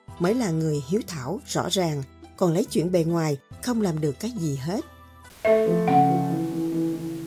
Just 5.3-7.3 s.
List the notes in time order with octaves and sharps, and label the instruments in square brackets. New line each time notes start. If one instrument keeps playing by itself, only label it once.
[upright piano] A3 [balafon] E5
[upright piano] F3
[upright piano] C#3 [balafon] F#5
[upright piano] F3
E3
E3
E3
E3